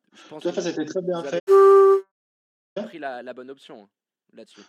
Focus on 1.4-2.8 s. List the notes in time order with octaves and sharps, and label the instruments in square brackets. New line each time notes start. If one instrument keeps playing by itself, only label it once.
[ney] G4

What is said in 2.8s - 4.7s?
Avez pris la, la bonne option. Hein, là-dessus.